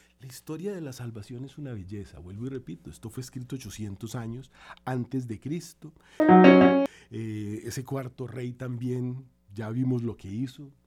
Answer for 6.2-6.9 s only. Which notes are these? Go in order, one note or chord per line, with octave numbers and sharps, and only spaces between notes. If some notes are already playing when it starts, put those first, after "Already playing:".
Already playing: D#4
F#3
C#4
C#4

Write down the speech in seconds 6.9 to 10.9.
Eh, ese cuarto rey también, ya vimos lo que hizo,